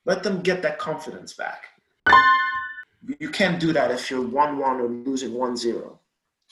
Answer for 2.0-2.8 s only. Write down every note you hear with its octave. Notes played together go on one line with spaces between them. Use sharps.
C6 F#6 A6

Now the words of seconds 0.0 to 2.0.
Let them get that confidence back.